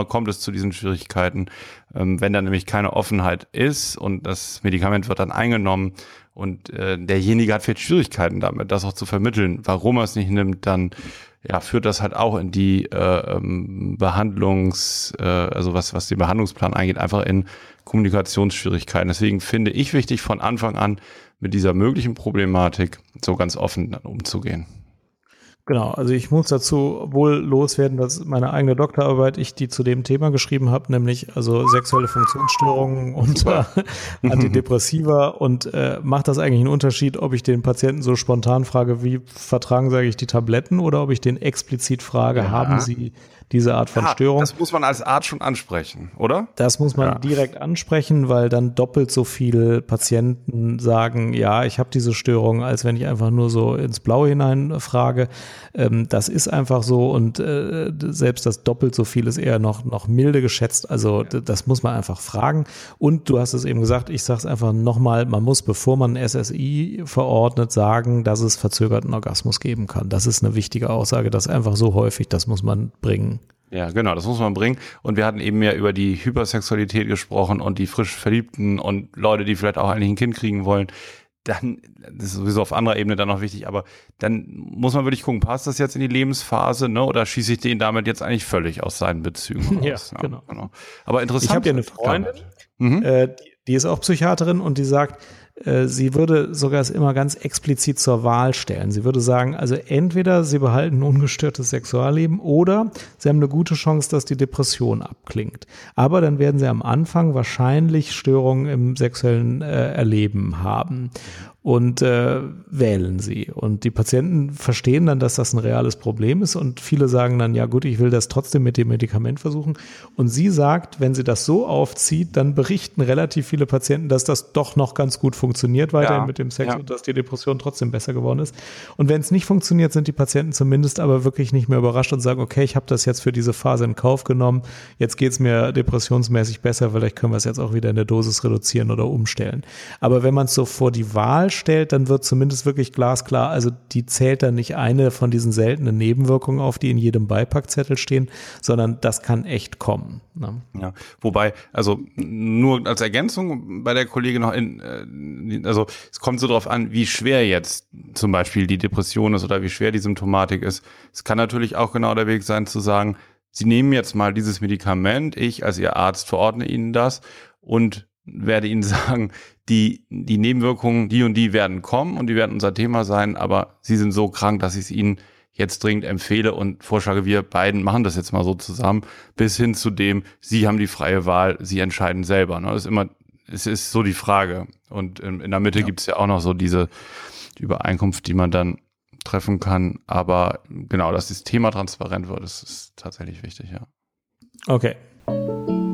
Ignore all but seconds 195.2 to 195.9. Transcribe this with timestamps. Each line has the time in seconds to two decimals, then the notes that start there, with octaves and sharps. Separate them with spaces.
195.28 B2 G#3 D4 C#5
195.48 A4
195.67 F#3 A3 E4 A4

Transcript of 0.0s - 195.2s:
Kommt es zu diesen Schwierigkeiten? Ähm, wenn da nämlich keine Offenheit ist und das Medikament wird dann eingenommen und äh, derjenige hat vielleicht Schwierigkeiten damit, das auch zu vermitteln, warum er es nicht nimmt, dann ja, führt das halt auch in die äh, ähm, Behandlungs, äh, also was, was den Behandlungsplan angeht, einfach in Kommunikationsschwierigkeiten. Deswegen finde ich wichtig, von Anfang an mit dieser möglichen Problematik so ganz offen dann umzugehen. Genau, also ich muss dazu wohl loswerden, dass meine eigene Doktorarbeit, ich die zu dem Thema geschrieben habe, nämlich also sexuelle Funktionsstörungen und Antidepressiva und äh, macht das eigentlich einen Unterschied, ob ich den Patienten so spontan frage, wie vertragen sage ich die Tabletten oder ob ich den explizit frage, ja. haben sie diese Art von ja, Störung. Das muss man als Art schon ansprechen, oder? Das muss man ja. direkt ansprechen, weil dann doppelt so viele Patienten sagen, ja, ich habe diese Störung, als wenn ich einfach nur so ins Blaue hinein frage. Ähm, das ist einfach so und äh, selbst das doppelt so viel ist eher noch, noch milde geschätzt. Also ja. das muss man einfach fragen. Und du hast es eben gesagt, ich sage es einfach nochmal, man muss, bevor man SSI verordnet, sagen, dass es verzögerten Orgasmus geben kann. Das ist eine wichtige Aussage, das einfach so häufig, das muss man bringen. Ja, genau, das muss man bringen. Und wir hatten eben ja über die Hypersexualität gesprochen und die frisch Verliebten und Leute, die vielleicht auch eigentlich ein Kind kriegen wollen. dann, das ist sowieso auf anderer Ebene dann noch wichtig, aber dann muss man wirklich gucken, passt das jetzt in die Lebensphase, ne? Oder schieße ich den damit jetzt eigentlich völlig aus seinen Bezügen raus? Ja, genau. genau. Aber interessant. Ich habe ja eine Freundin, mhm. äh, die, die ist auch Psychiaterin und die sagt, sie würde sogar es immer ganz explizit zur Wahl stellen. Sie würde sagen, also entweder sie behalten ein ungestörtes Sexualleben oder sie haben eine gute Chance, dass die Depression abklingt. Aber dann werden sie am Anfang wahrscheinlich Störungen im sexuellen äh, Erleben haben und äh, wählen sie. Und die Patienten verstehen dann, dass das ein reales Problem ist und viele sagen dann, ja gut, ich will das trotzdem mit dem Medikament versuchen. Und sie sagt, wenn sie das so aufzieht, dann berichten relativ viele Patienten, dass das doch noch ganz gut funktioniert weiterhin ja, mit dem Sex ja. und dass die Depression trotzdem besser geworden ist. Und wenn es nicht funktioniert, sind die Patienten zumindest aber wirklich nicht mehr überrascht und sagen, okay, ich habe das jetzt für diese Phase in Kauf genommen, jetzt geht's mir depressionsmäßig besser, vielleicht können wir es jetzt auch wieder in der Dosis reduzieren oder umstellen. Aber wenn man es so vor die Wahl stellt, dann wird zumindest wirklich glasklar, also die zählt dann nicht eine von diesen seltenen Nebenwirkungen auf, die in jedem Beipackzettel stehen, sondern das kann echt kommen. Ne? Ja, wobei, also nur als Ergänzung bei der Kollegin noch in, äh, also es kommt so drauf an, wie schwer jetzt zum Beispiel die Depression ist oder wie schwer die Symptomatik ist. Es kann natürlich auch genau der Weg sein zu sagen, Sie nehmen jetzt mal dieses Medikament, ich als Ihr Arzt verordne Ihnen das und werde Ihnen sagen, die, die Nebenwirkungen, die und die werden kommen und die werden unser Thema sein, aber Sie sind so krank, dass ich es Ihnen jetzt dringend empfehle und vorschlage, wir beiden machen das jetzt mal so zusammen, bis hin zu dem, Sie haben die freie Wahl, Sie entscheiden selber. Ne? Das ist immer, es ist so die Frage. Und in, in der Mitte ja. gibt es ja auch noch so diese Übereinkunft, die man dann treffen kann. Aber genau, dass das Thema transparent wird, das ist tatsächlich wichtig, ja. Okay.